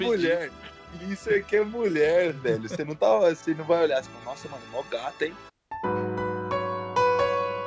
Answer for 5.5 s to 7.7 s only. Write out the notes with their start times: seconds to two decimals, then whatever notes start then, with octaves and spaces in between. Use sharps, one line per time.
5.71 A5
5.83 G#2 F#3 B4 B5
6.17 B4 B5
6.51 C#5 C#6
6.96 B4 B5
7.19 C#5 C#6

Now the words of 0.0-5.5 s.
mulher. Isso é que é mulher, velho. Você não tá. Você não vai olhar, você fala, nossa, mano, mó gata, hein?